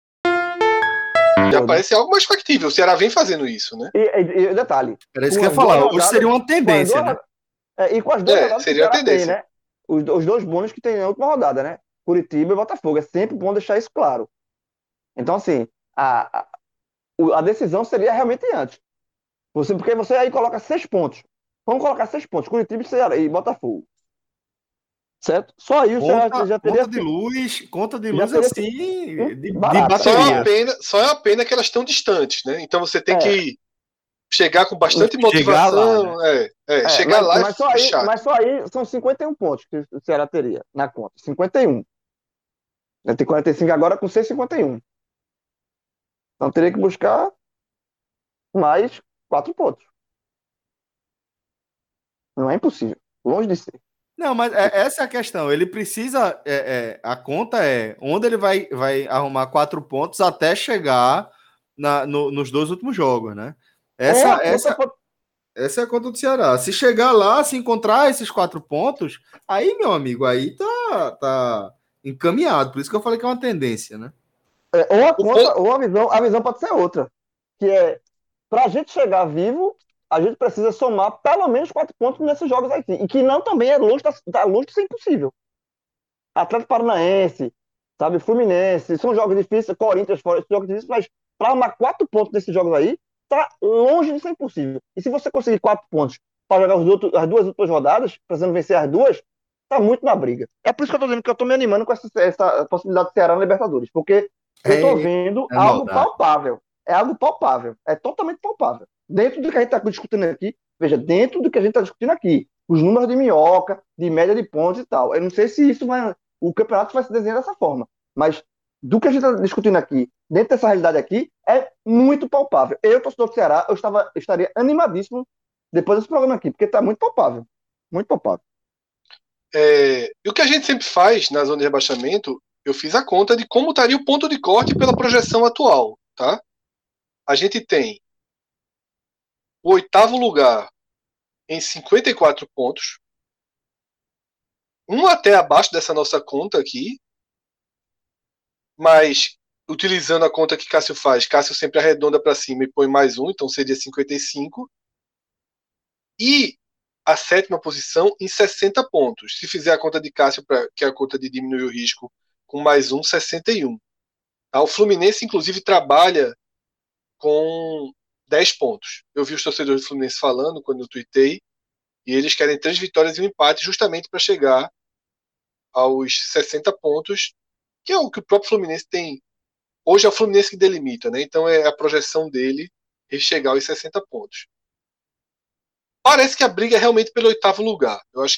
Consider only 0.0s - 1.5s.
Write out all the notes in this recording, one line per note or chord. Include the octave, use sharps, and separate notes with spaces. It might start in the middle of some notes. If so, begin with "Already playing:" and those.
F4
A4
G#6
E5
G2